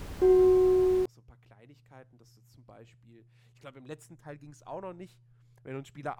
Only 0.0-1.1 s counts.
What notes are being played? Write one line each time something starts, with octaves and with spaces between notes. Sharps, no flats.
F#4